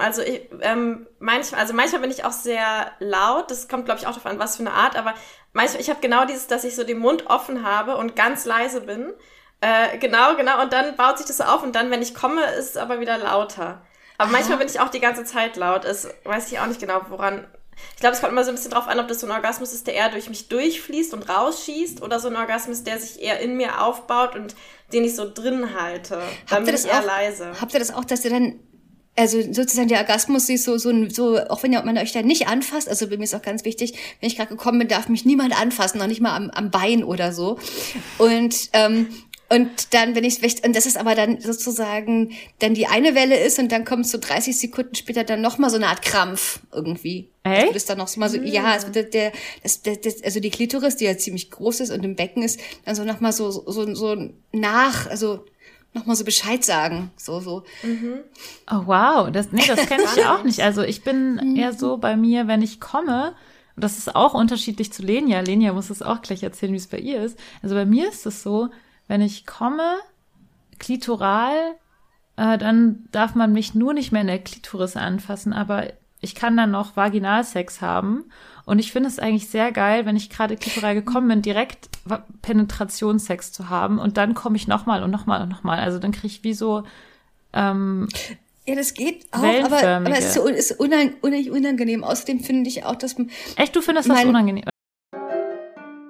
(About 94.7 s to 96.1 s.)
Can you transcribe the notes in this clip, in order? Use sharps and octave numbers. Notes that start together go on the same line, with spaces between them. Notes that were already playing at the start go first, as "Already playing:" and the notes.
C#4 G4 D#5
F4 G4 D#5 E5
D#5
D4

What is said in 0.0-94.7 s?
Also ich, ähm, manchmal, also manchmal bin ich auch sehr laut. Das kommt, glaube ich, auch darauf an, was für eine Art. Aber manchmal, ich habe genau dieses, dass ich so den Mund offen habe und ganz leise bin. Äh, genau, genau. Und dann baut sich das so auf und dann, wenn ich komme, ist es aber wieder lauter. Aber manchmal bin ich auch die ganze Zeit laut. Es weiß ich auch nicht genau, woran. Ich glaube, es kommt immer so ein bisschen drauf an, ob das so ein Orgasmus ist, der eher durch mich durchfließt und rausschießt oder so ein Orgasmus, der sich eher in mir aufbaut und den ich so drin halte. Dann bin ich eher auch, leise. Habt ihr das auch, dass ihr dann also sozusagen der Orgasmus ist so, so, so, auch wenn man euch da nicht anfasst, also bei mir ist auch ganz wichtig, wenn ich gerade gekommen bin, darf mich niemand anfassen, noch nicht mal am, am Bein oder so. Und ähm, Und dann, wenn ich, und das ist aber dann sozusagen dann die eine Welle ist und dann kommt so 30 Sekunden später dann noch mal so eine Art Krampf irgendwie. Echt? Das ist dann noch so mal so, ja, also der, der, das, das, also die Klitoris, die ja ziemlich groß ist und im Becken ist, dann so noch mal so, so, so nach, also noch mal so Bescheid sagen, so, so. Oh wow, das, nee, das kenne ich auch nicht. Also ich bin eher so bei mir, wenn ich komme, und das ist auch unterschiedlich zu Lenia. Lenia muss es auch gleich erzählen, wie es bei ihr ist. Also bei mir ist es so, wenn ich komme, klitoral, äh, dann darf man mich nur nicht mehr in der Klitoris anfassen, aber ich kann dann noch Vaginalsex haben. Und ich finde es eigentlich sehr geil, wenn ich gerade klitoral gekommen bin, direkt Penetrationssex zu haben. Und dann komme ich nochmal und nochmal und nochmal. Also dann kriege ich wie so, ähm, Ja, das geht auch, aber, aber es ist, unang, unangenehm. Außerdem finde ich auch, dass man echt, du findest das unangenehm.